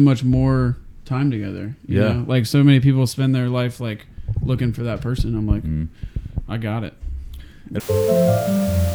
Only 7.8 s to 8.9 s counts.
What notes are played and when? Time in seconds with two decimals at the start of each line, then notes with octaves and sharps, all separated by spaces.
7.89 G2 A4 C5
8.08 F3 A3 C5 E5
8.27 A2 D5 F5
8.47 G3
8.67 F2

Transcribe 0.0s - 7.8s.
much more time together. you Yeah. know? like so many people spend their life like looking for that person. I'm like, Mhm. I got it. It